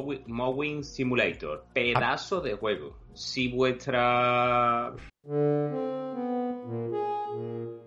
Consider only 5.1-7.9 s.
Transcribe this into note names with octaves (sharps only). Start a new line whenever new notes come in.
D3
C4
B3
A#2
G#4
A#2